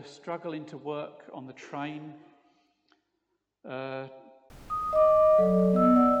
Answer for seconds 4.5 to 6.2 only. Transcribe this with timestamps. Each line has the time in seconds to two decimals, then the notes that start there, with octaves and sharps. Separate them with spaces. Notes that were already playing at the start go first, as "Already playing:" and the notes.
4.70 D#6
4.93 D#5 D6
5.38 F#3 A4 D5
5.73 B3 D#5 E6
5.95 D5 F#5 E6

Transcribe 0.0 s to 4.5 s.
struggle into work on the train, uh,